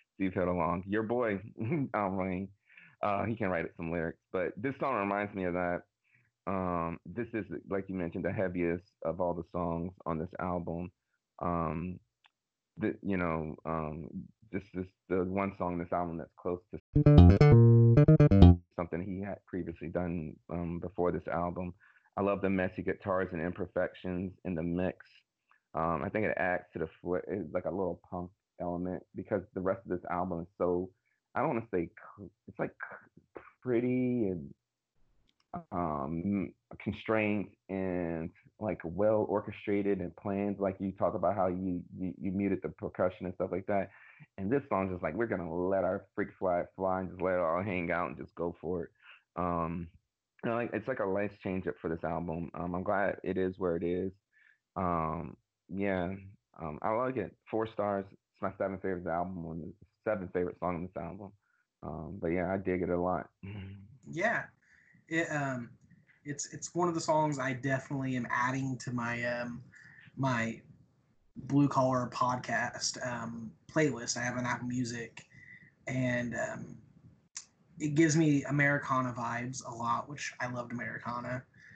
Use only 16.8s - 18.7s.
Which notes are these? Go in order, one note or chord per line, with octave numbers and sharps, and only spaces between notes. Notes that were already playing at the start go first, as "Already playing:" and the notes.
D3
D3
F2
G2
D3
A#2
D3
D#3
D3
G2
F2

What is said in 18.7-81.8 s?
something he had previously done um, before this album. I love the messy guitars and imperfections in the mix. Um, I think it adds to the. It's like a little punk element because the rest of this album is so I don't want to say it's like pretty and um, constraints and like well orchestrated and planned. Like you talk about how you, you, you muted the percussion and stuff like that. And this song just like we're gonna let our freak fly fly and just let it all hang out and just go for it. Um, you know, like it's like a life change up for this album. Um, I'm glad it is where it is. Um, yeah, um, I like it. Four stars. It's my seventh favorite album and seventh favorite song on this album. Um, but yeah, I dig it a lot. Yeah, it, um, it's it's one of the songs I definitely am adding to my um, my blue collar podcast um, playlist. I have an Apple Music, and um, it gives me Americana vibes a lot, which I loved Americana.